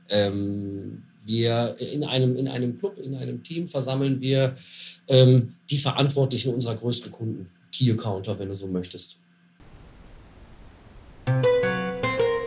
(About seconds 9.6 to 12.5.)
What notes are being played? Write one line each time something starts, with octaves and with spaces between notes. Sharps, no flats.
C3
B4
F#3
C4
A#4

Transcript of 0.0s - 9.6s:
Ähm, wir in einem, in einem Club, in einem Team versammeln wir ähm, die Verantwortlichen unserer größten Kunden, Key Accounter, wenn du so möchtest.